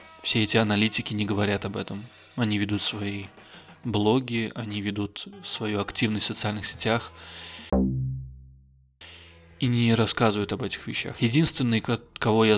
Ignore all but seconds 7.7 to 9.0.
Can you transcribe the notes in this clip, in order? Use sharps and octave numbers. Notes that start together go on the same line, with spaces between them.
C2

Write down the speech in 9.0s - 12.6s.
и не рассказывают об этих вещах. Единственный, кого я